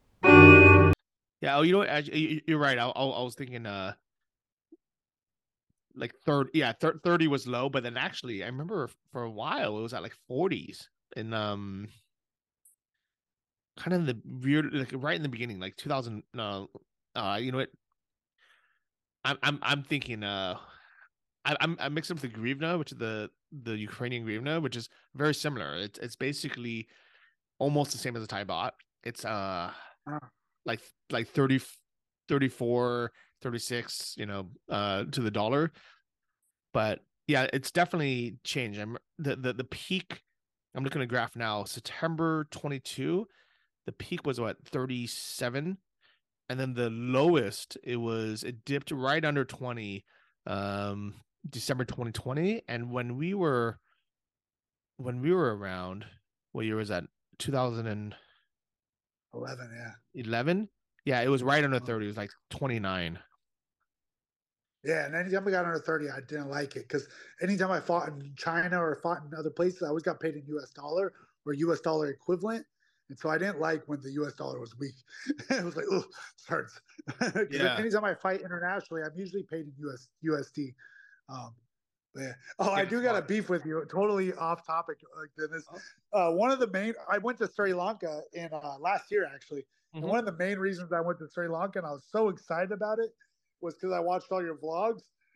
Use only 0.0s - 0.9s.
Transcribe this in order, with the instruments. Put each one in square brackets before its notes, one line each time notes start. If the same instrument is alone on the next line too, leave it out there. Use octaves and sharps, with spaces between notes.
[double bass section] F#2 D#3 [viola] D4 [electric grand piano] F#4 G4 [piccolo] D#7